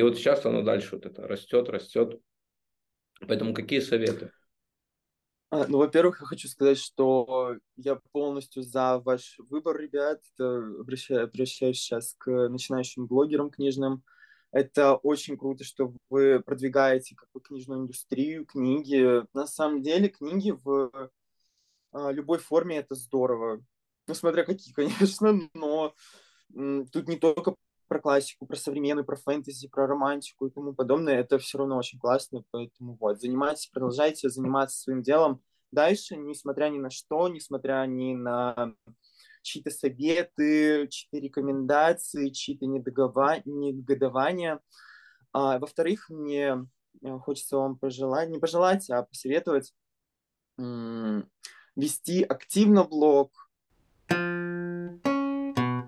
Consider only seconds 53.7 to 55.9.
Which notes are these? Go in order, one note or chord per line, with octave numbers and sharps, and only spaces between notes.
F3
C#4
B2